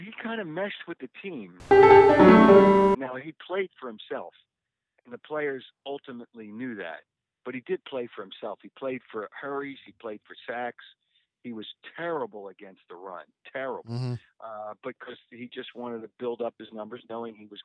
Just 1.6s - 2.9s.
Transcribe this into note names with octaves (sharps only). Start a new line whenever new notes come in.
G4
A4
G4
D4
F#3
A3
G3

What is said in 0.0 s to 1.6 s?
he kind of meshed with the team.